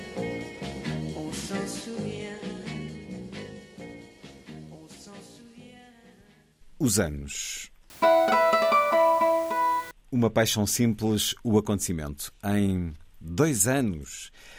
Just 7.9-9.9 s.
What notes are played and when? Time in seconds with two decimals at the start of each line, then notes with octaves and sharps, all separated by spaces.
8.02 E4 F#5
8.28 F#5
8.32 B4 E5
8.53 E5
8.62 D5
8.72 D6
8.92 E4 B5
9.21 E4
9.51 B4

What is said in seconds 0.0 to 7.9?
on s'en souvient, on s'en souvient. Os anos.